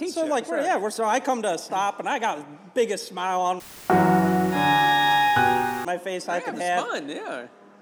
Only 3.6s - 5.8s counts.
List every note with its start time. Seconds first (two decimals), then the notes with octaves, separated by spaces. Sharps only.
3.90 F#2 E3 F#3 F#4
4.55 D3 D4 G#5 A#5
5.36 B2 G4 F#6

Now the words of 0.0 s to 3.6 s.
Teach So you. like, Sure. yeah, we're, so I come to a stop and I got the biggest smile on